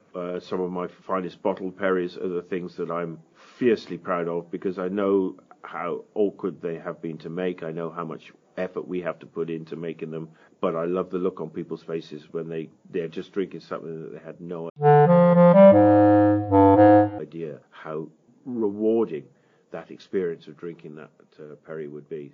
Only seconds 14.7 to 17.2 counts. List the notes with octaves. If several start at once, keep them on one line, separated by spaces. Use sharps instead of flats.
D3
F3
F3
G3
G#2
G2
G#2